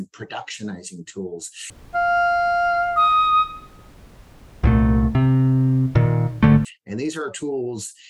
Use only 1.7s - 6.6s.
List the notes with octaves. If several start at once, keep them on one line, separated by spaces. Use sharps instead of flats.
F5
D#6
C2 A#2 A3
C3
A#2 D#3
G#1 G#2 D3 A3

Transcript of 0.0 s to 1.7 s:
and productionizing tools.